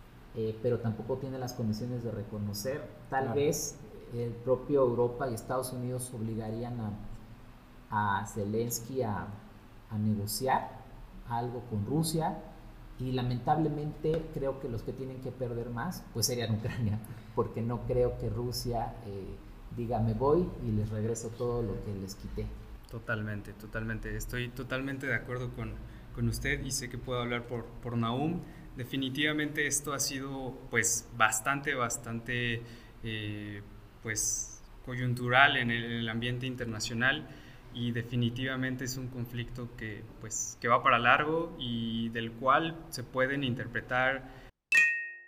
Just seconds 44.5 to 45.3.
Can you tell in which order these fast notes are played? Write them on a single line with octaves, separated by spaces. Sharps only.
E7 A#6 D#7